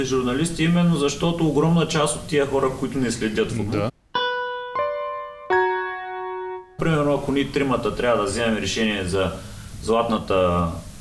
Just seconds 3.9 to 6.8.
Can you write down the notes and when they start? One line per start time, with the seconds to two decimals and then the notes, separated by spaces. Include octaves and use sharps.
4.15 B4
4.75 D5 C6
5.50 F#4 A#5 G#6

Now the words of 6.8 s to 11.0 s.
примерно ако ние тримата трябва да вземем решение за златната